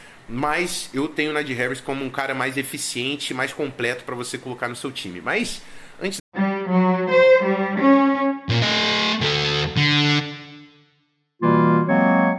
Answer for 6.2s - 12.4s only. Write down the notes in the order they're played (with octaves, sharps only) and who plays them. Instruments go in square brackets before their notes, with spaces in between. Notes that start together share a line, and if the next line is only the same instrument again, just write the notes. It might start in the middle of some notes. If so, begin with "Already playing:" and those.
[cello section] G3
F#3
C5
G3
C#4
[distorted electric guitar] A#2
A3 D#5
D2 A4
D3
[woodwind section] B2 E3 G3 A#3 F4
F#3 G#3 A#3 C4 C#5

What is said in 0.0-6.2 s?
Mas eu tenho o Nadir Harris como um cara mais eficiente, mais completo para você colocar no seu time. Mas, antes